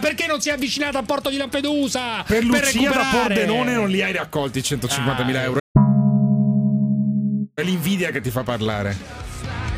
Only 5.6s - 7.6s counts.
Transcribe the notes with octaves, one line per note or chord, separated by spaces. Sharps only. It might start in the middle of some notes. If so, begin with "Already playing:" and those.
C#3 G3 G#3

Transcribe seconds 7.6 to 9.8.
È l'invidia che ti fa parlare.